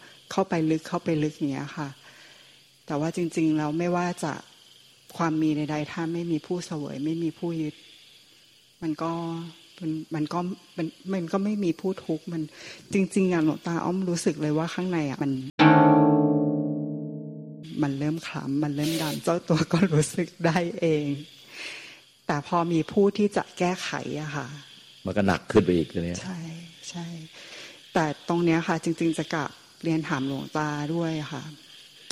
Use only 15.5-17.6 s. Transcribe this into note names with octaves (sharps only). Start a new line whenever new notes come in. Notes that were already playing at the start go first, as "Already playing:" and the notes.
D3 D#3 A3 C4 C#4